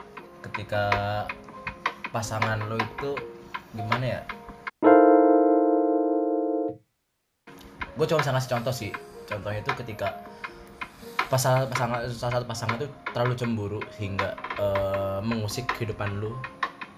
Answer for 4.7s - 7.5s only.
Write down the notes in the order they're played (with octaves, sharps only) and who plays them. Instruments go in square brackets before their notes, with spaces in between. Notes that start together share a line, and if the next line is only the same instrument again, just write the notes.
[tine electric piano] D#4 E4 A4 A#4 C5 F5